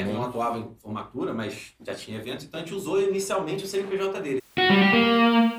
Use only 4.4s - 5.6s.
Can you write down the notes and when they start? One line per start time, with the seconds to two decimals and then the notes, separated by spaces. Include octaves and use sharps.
4.58 F#4
4.70 G3
4.82 G4
4.93 A#3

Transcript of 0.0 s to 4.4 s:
Né, não atuava em formatura, mas já tinha eventos. Então a gente usou inicialmente o CNPJ dele.